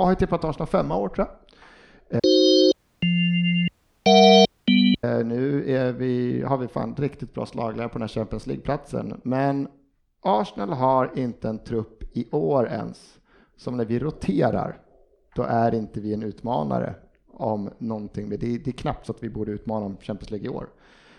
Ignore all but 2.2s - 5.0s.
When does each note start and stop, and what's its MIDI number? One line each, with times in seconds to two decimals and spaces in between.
2.24 2.71 63
2.24 2.71 66
2.24 2.71 72
3.03 3.68 53
4.06 4.45 55
4.06 4.45 70
4.06 4.45 76
4.06 4.45 78
4.68 4.94 55
4.68 4.94 59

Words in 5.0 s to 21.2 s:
Eh, nu vi, har vi fan riktigt bra slagläge på den här Champions League-platsen. Men Arsenal har inte en trupp i år ens som när vi roterar då är inte vi en utmanare om någonting. Det är, det är knappt så att vi borde utmana om Champions League i år.